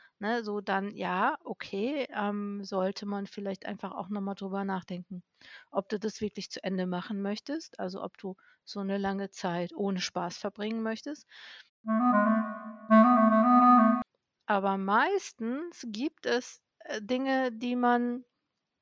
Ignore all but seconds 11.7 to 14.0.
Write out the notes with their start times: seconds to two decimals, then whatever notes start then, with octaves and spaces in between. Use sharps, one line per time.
11.87 A3
11.99 B3
12.12 G#3
12.25 A3
12.90 A3
13.03 B3
13.16 A3
13.30 A3
13.43 B3
13.60 B3
13.78 A3